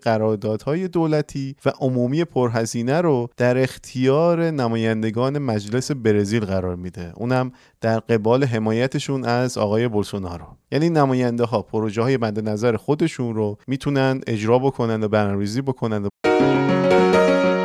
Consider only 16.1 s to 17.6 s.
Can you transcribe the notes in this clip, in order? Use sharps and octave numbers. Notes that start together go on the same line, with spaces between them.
D#4 F#4 A#4
C#3
C#3
F#3
C#4
F#4 A#4
F#3
F#3 A#4 D#5
C#4
F#3